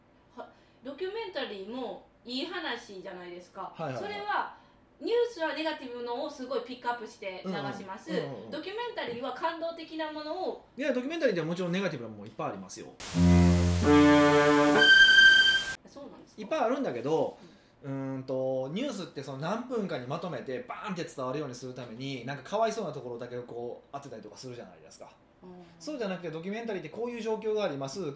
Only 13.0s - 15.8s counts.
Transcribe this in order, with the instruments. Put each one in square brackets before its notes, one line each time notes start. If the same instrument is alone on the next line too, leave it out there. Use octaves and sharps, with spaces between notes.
[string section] F2
D3
G6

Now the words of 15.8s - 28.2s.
そうなんですか？いっぱいあるんだけどうーんとニュースってその何分かにまとめてバーンって伝わるようにするためになんかかわいそうなところだけをこう当てたりとかするじゃないですか。うんそうじゃなくてドキュメンタリーってこういう状況があります。